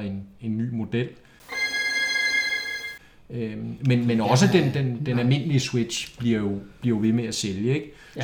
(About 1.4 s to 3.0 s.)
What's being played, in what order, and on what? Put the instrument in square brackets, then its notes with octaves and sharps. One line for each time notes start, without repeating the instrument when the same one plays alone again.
[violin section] G#6 C7